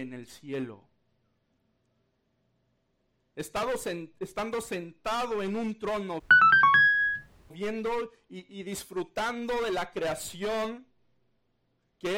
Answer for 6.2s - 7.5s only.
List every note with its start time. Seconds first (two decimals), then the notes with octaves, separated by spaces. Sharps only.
6.31 F#6
6.42 E6
6.52 G6
6.63 C#6
6.74 G#6